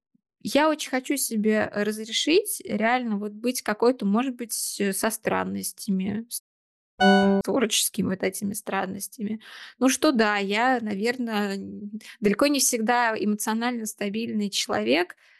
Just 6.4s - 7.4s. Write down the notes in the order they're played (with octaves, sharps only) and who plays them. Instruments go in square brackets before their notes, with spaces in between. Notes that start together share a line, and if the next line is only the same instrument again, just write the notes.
[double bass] G3 [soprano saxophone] F#5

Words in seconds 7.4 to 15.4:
творческими вот этими странностями. Ну что да, я, наверное, далеко не всегда эмоционально стабильный человек,